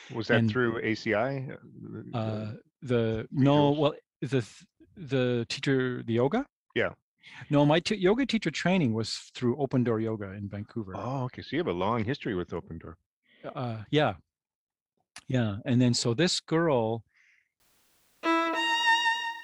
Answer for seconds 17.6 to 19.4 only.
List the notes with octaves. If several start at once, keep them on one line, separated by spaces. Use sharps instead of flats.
E4
A#5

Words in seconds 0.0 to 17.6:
Was that And- through ACI? uh, the- the- Uh, no, well, the the teacher, the yoga. Yeah. No, my t- yoga teacher training was through Open Door Yoga in Vancouver. oh, okay. So you have a long history with Open Door. Uh, yeah, yeah. And then so this girl